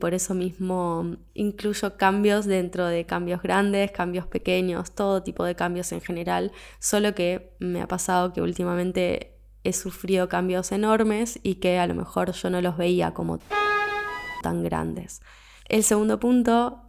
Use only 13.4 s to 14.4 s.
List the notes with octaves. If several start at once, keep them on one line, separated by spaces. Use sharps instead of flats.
G#4
B5